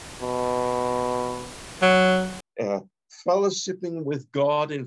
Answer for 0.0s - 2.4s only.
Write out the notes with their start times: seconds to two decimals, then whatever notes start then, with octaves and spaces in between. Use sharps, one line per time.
0.21 B2
1.82 F#3